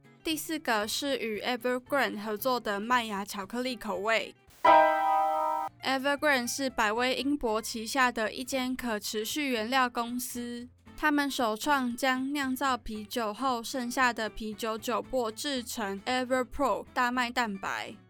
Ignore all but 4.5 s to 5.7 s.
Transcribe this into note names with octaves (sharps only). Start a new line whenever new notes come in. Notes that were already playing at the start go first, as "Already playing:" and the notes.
D#4 E5 G5 B5